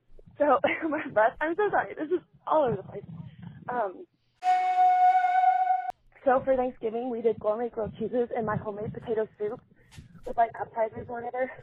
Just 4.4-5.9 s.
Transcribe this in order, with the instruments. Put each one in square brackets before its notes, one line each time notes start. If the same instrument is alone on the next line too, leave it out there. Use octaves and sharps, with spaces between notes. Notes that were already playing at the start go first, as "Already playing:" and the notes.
[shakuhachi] F#5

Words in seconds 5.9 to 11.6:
so for Thanksgiving, we did gourmet grilled cheeses and my homemade potato soup with like appetizers or whatever.